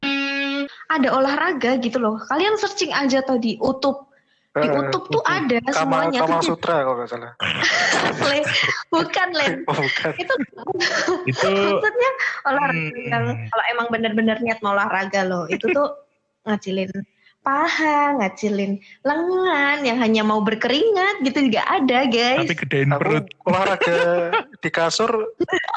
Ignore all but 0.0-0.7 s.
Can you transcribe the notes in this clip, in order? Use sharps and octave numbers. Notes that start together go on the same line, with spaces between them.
C#4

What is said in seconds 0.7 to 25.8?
ada olahraga gitu loh kalian searching aja tuh di YouTube di Eh, YouTube tuh ada Kama, semuanya Kama Sutra kalau nggak salah. Le, bukan Len Oh, bukan. itu Itu maksudnya olahraga Hmm. yang kalau emang bener-bener niat mau olahraga loh itu tuh ngacilin paha, ngacilin lengan yang hanya mau berkeringat gitu juga ada guys. tapi gedein Aku perut. olahraga di kasur